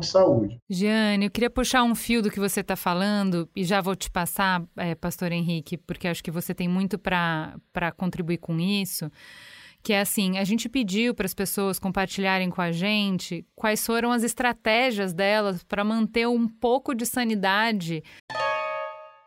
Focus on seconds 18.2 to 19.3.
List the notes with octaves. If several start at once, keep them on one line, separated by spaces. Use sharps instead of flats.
C#5 D#5 A5